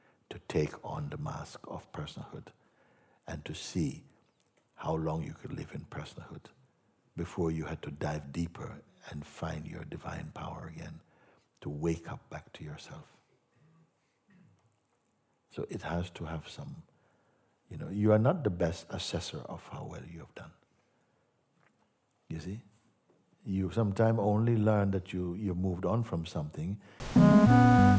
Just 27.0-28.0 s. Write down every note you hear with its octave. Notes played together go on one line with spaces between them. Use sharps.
D3 F3 G#3 B3
G3 A3 C4
A#2 B3 C#4
G2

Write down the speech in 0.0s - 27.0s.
to take on the mask of personhood and to see how long you could live in personhood before you had to dive deeper and find your divine power again, to wake up back to yourself. So it has to have some, you know, you are not the best assessor of how well you have done. You see? You sometimes only learn that you, you moved on from something